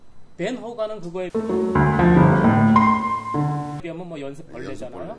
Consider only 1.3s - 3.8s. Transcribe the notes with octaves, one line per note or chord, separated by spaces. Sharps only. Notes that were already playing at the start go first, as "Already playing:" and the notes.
A3
F#3
D2
F3
G1
A2
C6
D3